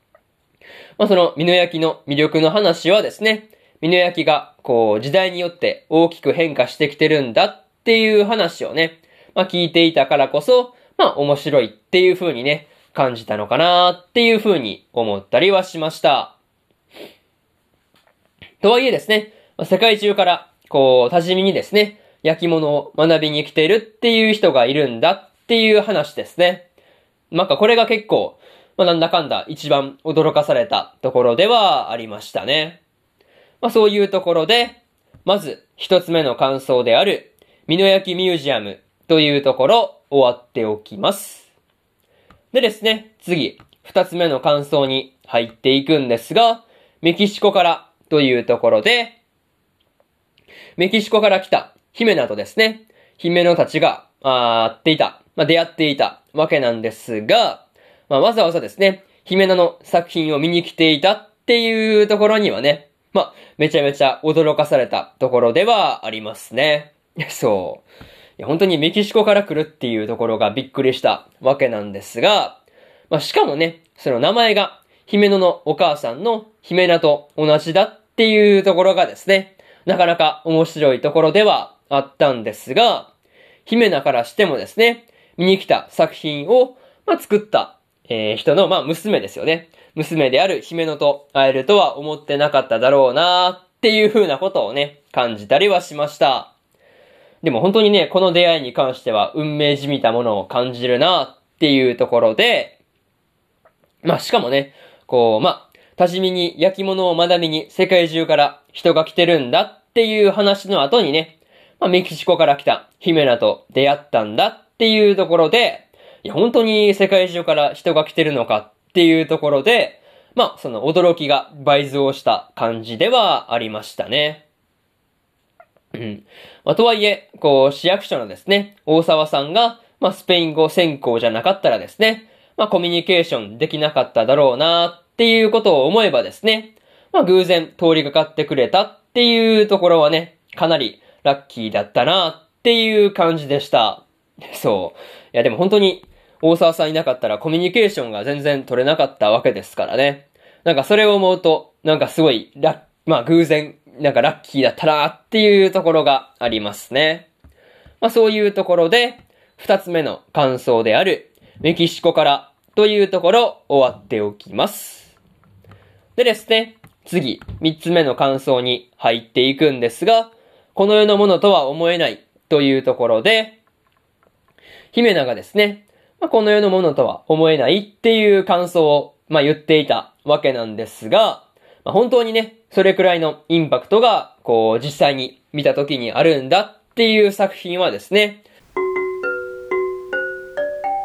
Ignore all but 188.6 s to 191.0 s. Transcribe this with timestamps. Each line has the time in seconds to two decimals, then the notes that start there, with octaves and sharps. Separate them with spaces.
188.77 F#4
188.96 F#4
189.23 B4
189.71 F#4
190.13 C5
190.57 D5
190.84 G5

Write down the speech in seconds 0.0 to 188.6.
まあその美濃焼の魅力の話はですね、美濃焼がこう時代によって大きく変化してきてるんだっていう話をね、まあ聞いていたからこそ、まあ面白いっていう風にね、感じたのかなっていう風に思ったりはしました。とはいえですね、世界中からこう多治見にですね、焼き物を学びに来ているっていう人がいるんだっていう話ですね。なんかこれが結構、まあ、なんだかんだ一番驚かされたところではありましたね。まあそういうところで、まず一つ目の感想である、美濃焼きミュージアムというところ終わっておきます。でですね、次、二つ目の感想に入っていくんですが、メキシコからというところで、メキシコから来た姫菜とですね、姫野たちが、あ会っていた、まあ、出会っていたわけなんですが、まあ、わざわざですね、姫菜の作品を見に来ていたっていうところにはね、まあ、めちゃめちゃ驚かされたところではありますね。そう。いや本当にメキシコから来るっていうところがびっくりしたわけなんですが、まあ、しかもね、その名前が、姫野のお母さんの姫菜と同じだっていうところがですね、なかなか面白いところではあったんですが、姫菜からしてもですね、見に来た作品を、まあ、作った、えー人の、まあ、娘ですよね。娘である姫野と会えるとは思ってなかっただろうなっていう風なことをね、感じたりはしました。でも本当にね、この出会いに関しては運命じみたものを感じるなっていうところで、まあしかもね、こう、まあ、多治見に焼き物を学びに世界中から人が来てるんだっていう話の後にね、まあメキシコから来た姫菜と出会ったんだっていうところで、いや本当に世界中から人が来てるのかっていうところで、まあその驚きが倍増した感じではありましたね。うん。まあ、とはいえ、こう、市役所のですね、大沢さんが、まあ、スペイン語専攻じゃなかったらですね、まあ、コミュニケーションできなかっただろうなっていうことを思えばですね、まあ、偶然通りかかってくれたっていうところはね、かなりラッキーだったなっていう感じでした。そう。いや、でも本当に、大沢さんいなかったらコミュニケーションが全然取れなかったわけですからね。なんかそれを思うと、なんかすごい、ラ、まあ偶然、なんかラッキーだったなっていうところがありますね。まあそういうところで、二つ目の感想である、メキシコからというところ終わっておきます。でですね、次、三つ目の感想に入っていくんですが、この世のものとは思えないというところで、姫菜がですね、まあ、この世のものとは思えないっていう感想を、まあ、言っていたわけなんですが、まあ、本当にね、それくらいのインパクトが、こう、実際に見た時にあるんだっていう作品はですね、